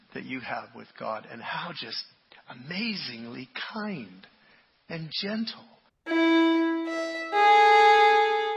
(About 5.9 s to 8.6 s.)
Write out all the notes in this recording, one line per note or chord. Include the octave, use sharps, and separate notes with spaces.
E4
E5
G#4 A4